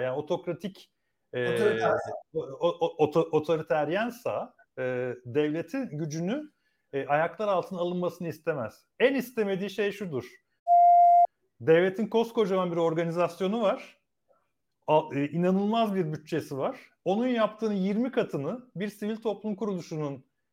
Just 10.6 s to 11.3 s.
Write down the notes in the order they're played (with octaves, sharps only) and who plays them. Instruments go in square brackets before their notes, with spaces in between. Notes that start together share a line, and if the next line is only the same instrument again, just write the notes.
[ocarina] F5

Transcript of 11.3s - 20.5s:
Devletin koskocaman bir organizasyonu var. A, e, inanılmaz bir bütçesi var. Onun yaptığını 20 katını bir sivil toplum kuruluşunun